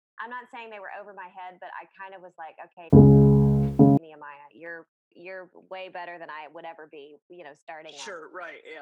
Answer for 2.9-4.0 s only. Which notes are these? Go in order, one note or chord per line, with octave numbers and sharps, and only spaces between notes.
C#2 C#3 G#3
C#3 G#3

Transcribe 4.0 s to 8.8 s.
Nehemiah, you're you're way better than I would ever be, you know, starting sure, a, right, yeah.